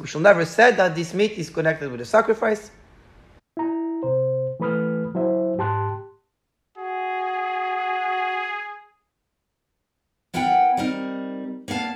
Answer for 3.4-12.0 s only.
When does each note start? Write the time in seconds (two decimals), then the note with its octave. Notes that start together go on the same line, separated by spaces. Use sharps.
3.57 E4 A#5
4.03 C3 C5
4.60 E3 A3 B4 B5 D#6 F6
5.15 F#3 E4 C5 E5
5.58 G#2 G4 A5 C6 F#6
6.77 F#4 G#4
10.34 B3 E4 A#4 B4 F#5 G5
10.77 G3 C4 D#4 A#4
11.68 A#3 B3 D4 F5 A5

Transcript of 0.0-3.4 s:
We should never say that this meat is connected with the sacrifice